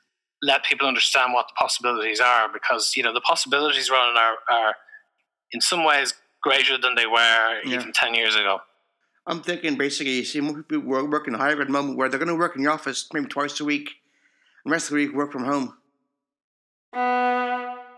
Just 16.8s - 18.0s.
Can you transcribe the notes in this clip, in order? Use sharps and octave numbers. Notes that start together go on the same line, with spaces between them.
B3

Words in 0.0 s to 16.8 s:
let people understand what the possibilities are, because you know the possibilities running are are in some ways greater than they were yeah. even ten years ago. I'm thinking basically, you see more people working hybrid at the moment where they're going to work in the office maybe twice a week, and the rest of the week work from home.